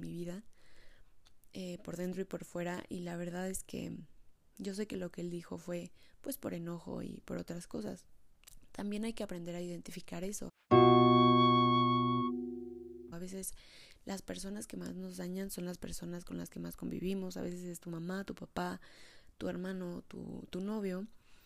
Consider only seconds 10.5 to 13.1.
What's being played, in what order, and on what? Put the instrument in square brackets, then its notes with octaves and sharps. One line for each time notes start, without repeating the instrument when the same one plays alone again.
[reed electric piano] C2 F4 F#4 [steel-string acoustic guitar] B2 [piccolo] C#6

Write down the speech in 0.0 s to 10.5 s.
mi vida, eh, por dentro y por fuera, y la verdad es que yo sé que lo que él dijo fue pues por enojo y por otras cosas. También hay que aprender a identificar eso.